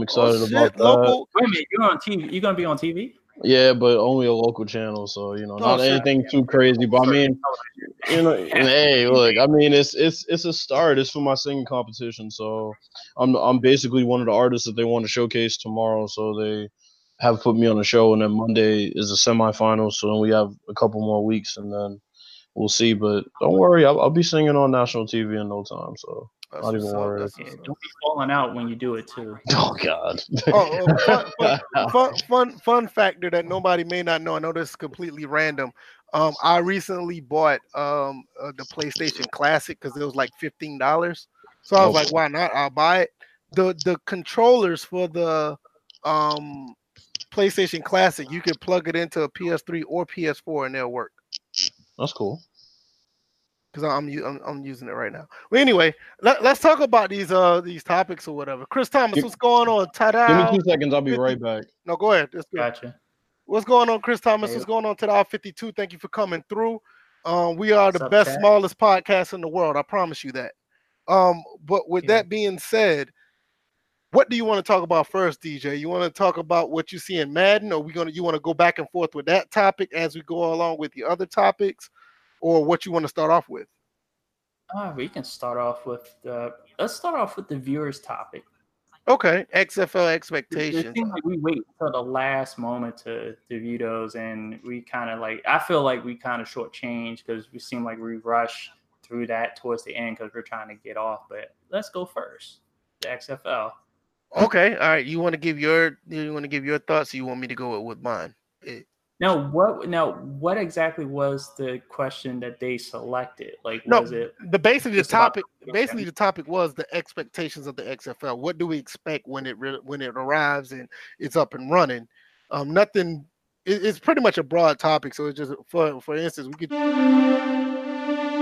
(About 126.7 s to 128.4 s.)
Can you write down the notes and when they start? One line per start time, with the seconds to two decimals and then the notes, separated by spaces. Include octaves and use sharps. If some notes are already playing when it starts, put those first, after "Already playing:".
Already playing: D4
126.83 C4
127.81 D4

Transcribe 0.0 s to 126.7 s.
excited Oh, about shit, that. local. Wait a minute, you're on TV. You're gonna be on TV? Yeah, but only a local channel, so you know, Oh, not shit. anything too crazy. But I mean, you know, and hey, look, I mean, it's it's it's a start. It's for my singing competition, so I'm I'm basically one of the artists that they want to showcase tomorrow. So they have put me on the show, and then Monday is the semifinals. So then we have a couple more weeks, and then we'll see. But don't worry, I'll, I'll be singing on national TV in no time. So That's Not even what's up, worried. that's Yeah, don't be falling out when you do it too. oh god, Oh, oh, fun, fun, fun, fun, fun factor that nobody may not know. I know this is completely random. Um, I recently bought um uh, the PlayStation Classic because it was like fifteen dollars. So I was Oh. like, why not? I'll buy it. The the controllers for the um PlayStation Classic, you can plug it into a PS3 or PS4 and they'll work. that's cool. Because I'm, u- I'm I'm using it right now. Well, anyway, let, let's talk about these uh these topics or whatever. Chris Thomas, what's going on? Ta-da! Give me two seconds. I'll be right back. No, go ahead. Let's go. Gotcha. What's going on, Chris Thomas? Hey. What's going on, Tada 52? Thank you for coming through. Um, we are the up, best, chat? smallest podcast in the world. I promise you that. Um, but with Yeah. that being said, what do you want to talk about first, DJ? You want to talk about what you see in Madden, or we gonna you want to go back and forth with that topic as we go along with the other topics, or what you want to start off with? Uh, we can start off with uh, let's start off with the viewers topic. Okay, XFL It, it expectations. seems like we wait until the last moment to, to view those, and we kind of like I feel like we kind of shortchanged because we seem like we rush through that towards the end because we're trying to get off. But let's go first. The XFL. Okay, all right. You want to give your you want to give your thoughts, or you want me to go with mine? Eh, Now, what? Now, what exactly was the question that they selected? Like, No, was it? the basically the Just about- topic basically the topic was the expectations of the XFL. What do we expect when it re- when it arrives and it's up and running? Um, nothing. It, it's pretty much a broad topic, so it's just for for instance, we could